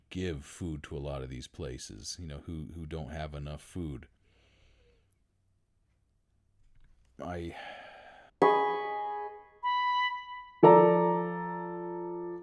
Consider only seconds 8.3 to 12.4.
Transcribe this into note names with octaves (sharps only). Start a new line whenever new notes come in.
G#4 D#5 B5 C#6
B5
F3 A4 D5 A#5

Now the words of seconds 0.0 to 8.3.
give food to a lot of these places, you know, who who don't have enough food. I